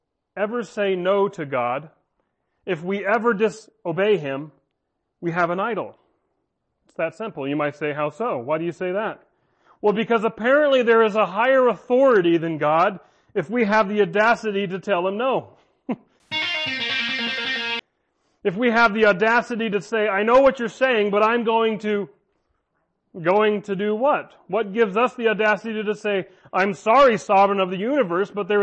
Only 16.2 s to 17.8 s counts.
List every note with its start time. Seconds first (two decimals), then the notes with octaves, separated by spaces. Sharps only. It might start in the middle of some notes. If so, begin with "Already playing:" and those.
16.32 D#4
16.42 F4
16.54 D#4
16.67 C4
16.80 A#3
16.89 C4
16.99 A#3
17.09 C4
17.18 A#3
17.28 C4
17.37 A#3
17.46 C4
17.55 A#3